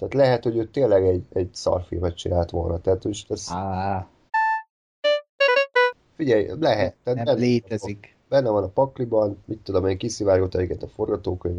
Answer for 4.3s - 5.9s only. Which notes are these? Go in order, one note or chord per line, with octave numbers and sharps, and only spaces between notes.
A5
D5
C#5
B4
C#5
B4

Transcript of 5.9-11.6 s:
figyelj, lehet. Tehát nem benne, létezik. Benne van a pakliban, mit tudom én, kiszivárgott egyiket a forgatókönyv,